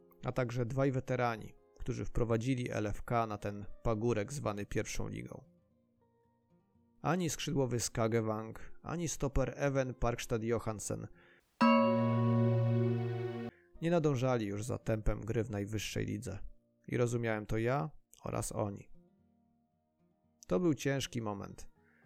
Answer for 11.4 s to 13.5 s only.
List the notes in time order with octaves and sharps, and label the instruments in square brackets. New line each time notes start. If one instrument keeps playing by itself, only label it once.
[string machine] A#2 F#4 [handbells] A#3 B5 [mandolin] C#5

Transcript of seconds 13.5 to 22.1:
nie nadążali już za tempem gry w najwyższej lidze. I rozumiałem to ja oraz oni. To był ciężki moment